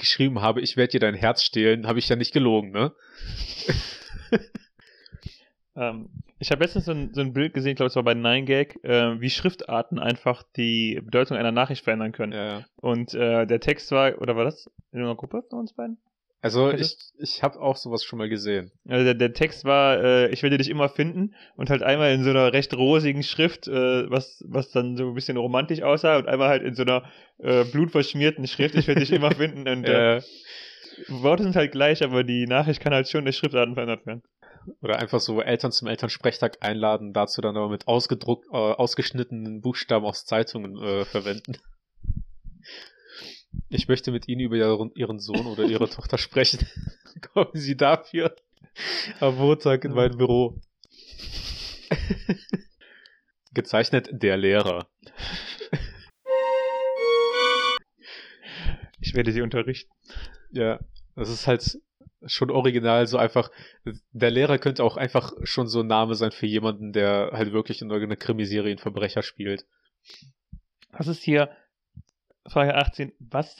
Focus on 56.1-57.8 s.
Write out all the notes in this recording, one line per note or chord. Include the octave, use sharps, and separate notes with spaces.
C5 A#5
A#4 C#6
B4 C#6 D6 F#6